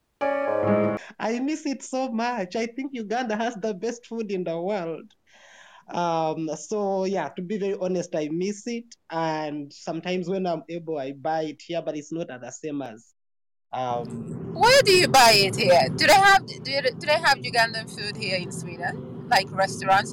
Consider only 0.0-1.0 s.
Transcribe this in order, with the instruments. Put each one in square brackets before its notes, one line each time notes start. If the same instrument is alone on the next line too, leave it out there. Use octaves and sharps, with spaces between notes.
[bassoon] C#4 [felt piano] D5
[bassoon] G#2
[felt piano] A2 G#3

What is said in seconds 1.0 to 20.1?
I miss it so much. I think Uganda has the best food in the world. Um, so yeah, to be very honest, I miss it. And sometimes when I'm able, I buy it here, but it's not at the same as. Um, Where do you buy it here? Do they have do, you, do they have Ugandan food here in Sweden, like restaurants